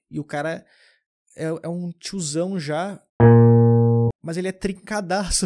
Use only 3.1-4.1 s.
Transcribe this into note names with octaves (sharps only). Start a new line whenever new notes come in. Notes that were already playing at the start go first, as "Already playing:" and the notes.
A#2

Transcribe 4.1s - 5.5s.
mas ele é trincadaço,